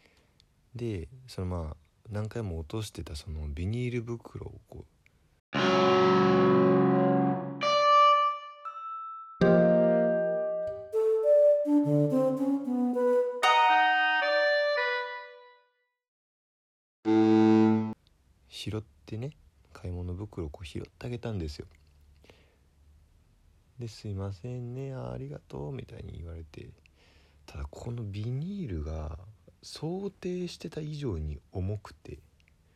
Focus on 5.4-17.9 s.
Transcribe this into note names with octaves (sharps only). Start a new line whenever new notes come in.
C#2 F#3
D5
E6
F3 A#3 G4 D#5
A4
D5
D4
D3
C4
C#4
B3
B4
D#5 F#5 A#5 D#6
D#4
D5
B4
A2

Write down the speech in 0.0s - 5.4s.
でそのまあ何回も落としてたそのビニール袋をこう